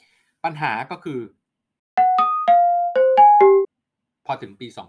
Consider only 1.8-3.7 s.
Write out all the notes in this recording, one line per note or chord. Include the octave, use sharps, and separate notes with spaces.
F#5
D#6
F5
C5
G#5
G4